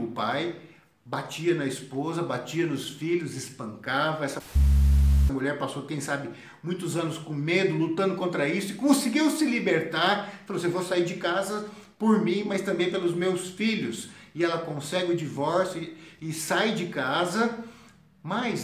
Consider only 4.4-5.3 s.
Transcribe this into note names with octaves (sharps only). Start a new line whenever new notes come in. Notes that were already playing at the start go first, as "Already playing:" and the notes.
C#2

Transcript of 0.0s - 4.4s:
o pai, batia na esposa, batia nos filhos, espancava. Essa